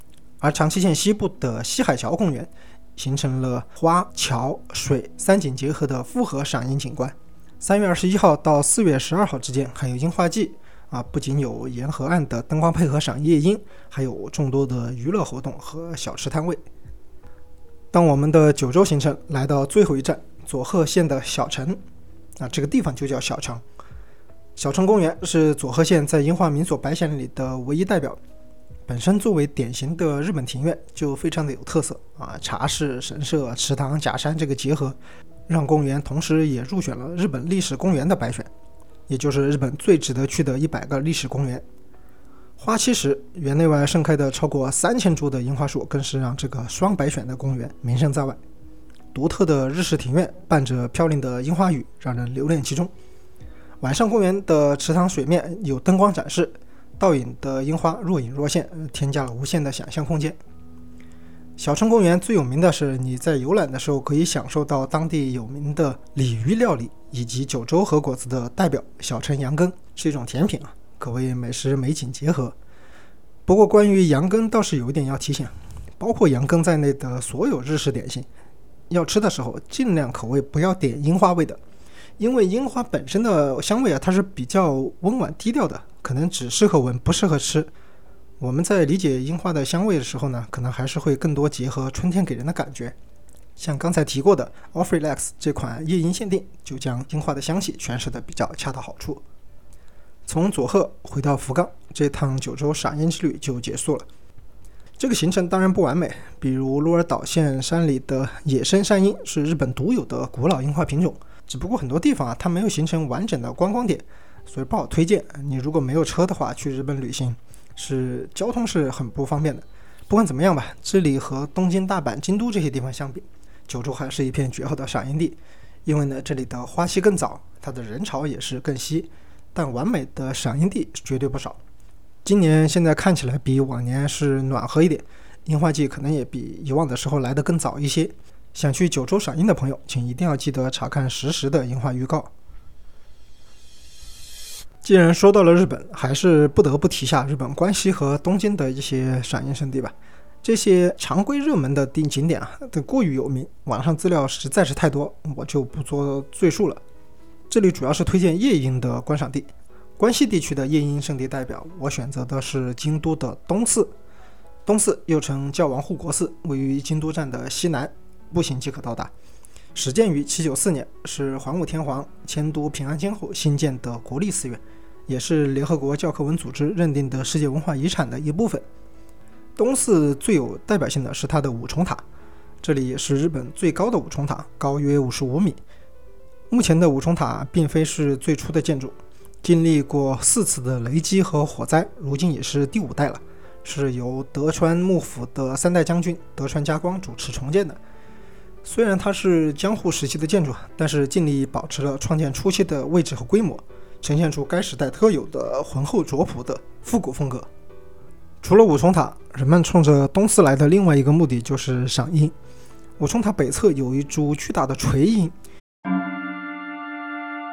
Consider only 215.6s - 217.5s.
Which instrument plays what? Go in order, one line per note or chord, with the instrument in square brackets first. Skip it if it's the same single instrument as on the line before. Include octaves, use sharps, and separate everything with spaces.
[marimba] F#3 C#4 [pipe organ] D4 F5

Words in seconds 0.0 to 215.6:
而长崎县西部的西海桥公园，形成了花桥水三景结合的复合赏樱景观。三月二十一号到四月十二号之间，还有樱花季。啊，不仅有沿河岸的灯光配合赏夜樱，还有众多的娱乐活动和小吃摊位。当我们的九州行程来到最后一站佐贺县的小城，啊，这个地方就叫小城。小城公园是佐贺县在樱花名所百选里的唯一代表。本身作为典型的日本庭院，就非常的有特色啊，茶室、神社、池塘、假山这个结合，让公园同时也入选了日本历史公园的白选。也就是日本最值得去的一百个历史公园。花期时，园内外盛开的超过三千株的樱花树，更是让这个双白选的公园名声在外。独特的日式庭院伴着飘零的樱花雨，让人留恋其中。晚上，公园的池塘水面有灯光展示，倒影的樱花若隐若现，添加了无限的想象空间。小城公园最有名的是，你在游览的时候可以享受到当地有名的鲤鱼料理，以及九州和果子的代表小城羊羹，是一种甜品啊，可谓美食美景结合。不过关于羊羹倒是有一点要提醒，包括羊羹在内的所有日式点心，要吃的时候尽量口味不要点樱花味的，因为樱花本身的香味啊，它是比较温婉低调的，可能只适合闻，不适合吃。我们在理解樱花的香味的时候呢，可能还是会更多结合春天给人的感觉。像刚才提过的 Off Relax 这款夜莺限定，就将樱花的香气诠释的比较恰到好处。从佐贺回到福冈，这趟九州赏樱之旅就结束了。这个行程当然不完美，比如鹿儿岛县山里的野生山樱是日本独有的古老樱花品种，只不过很多地方啊，它没有形成完整的观光点，所以不好推荐。你如果没有车的话，去日本旅行。是交通是很不方便的，不管怎么样吧，这里和东京、大阪、京都这些地方相比，九州还是一片绝好的赏樱地。因为呢，这里的花期更早，它的人潮也是更稀，但完美的赏樱地绝对不少。今年现在看起来比往年是暖和一点，樱花季可能也比以往的时候来得更早一些。想去九州赏樱的朋友，请一定要记得查看实时的樱花预告。既然说到了日本，还是不得不提下日本关西和东京的一些赏樱胜地吧。这些常规热门的景景点啊，都过于有名，网上资料实在是太多，我就不做赘述了。这里主要是推荐夜樱的观赏地。关西地区的夜樱圣地代表，我选择的是京都的东寺。东寺又称教王护国寺，位于京都站的西南，步行即可到达。始建于七九四年，是桓武天皇迁都平安京后新建的国立寺院，也是联合国教科文组织认定的世界文化遗产的一部分。东寺最有代表性的是它的五重塔，这里是日本最高的五重塔，高约五十五米。目前的五重塔并非是最初的建筑，经历过四次的雷击和火灾，如今也是第五代了，是由德川幕府的三代将军德川家光主持重建的。虽然它是江户时期的建筑，但是尽力保持了创建初期的位置和规模，呈现出该时代特有的浑厚拙朴的复古风格。除了五重塔，人们冲着东寺来的另外一个目的就是赏樱。五重塔北侧有一株巨大的垂樱，